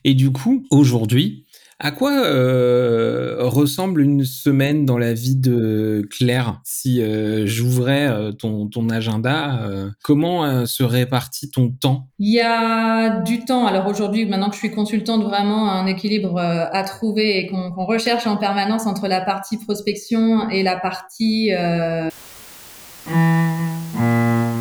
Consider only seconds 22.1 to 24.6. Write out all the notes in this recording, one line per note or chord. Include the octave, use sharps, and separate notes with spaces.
E3
A#2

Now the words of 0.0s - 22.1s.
Et du coup, aujourd'hui, à quoi euh, ressemble une semaine dans la vie de Claire Si euh, j'ouvrais euh, ton, ton agenda, euh, comment se répartit ton temps? Il y a du temps. Alors aujourd'hui, maintenant que je suis consultante, vraiment un équilibre à trouver et qu'on recherche en permanence entre la partie prospection et la partie